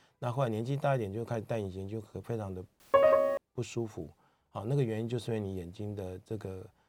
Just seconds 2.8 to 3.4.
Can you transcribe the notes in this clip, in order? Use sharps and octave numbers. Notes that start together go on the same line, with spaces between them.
C#5
D#5
C#5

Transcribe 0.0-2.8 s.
那后来年纪大一点就开始戴隐形，就非常的